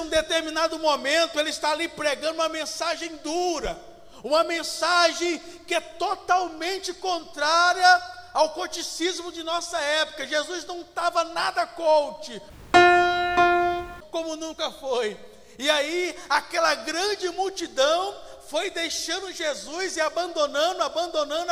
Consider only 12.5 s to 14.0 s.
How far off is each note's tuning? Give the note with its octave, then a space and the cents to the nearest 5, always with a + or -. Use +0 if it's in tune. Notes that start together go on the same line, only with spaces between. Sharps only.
F4 +20
F4 +5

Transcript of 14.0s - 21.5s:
como nunca foi. E aí, aquela grande multidão foi deixando Jesus e abandonando, abandonando,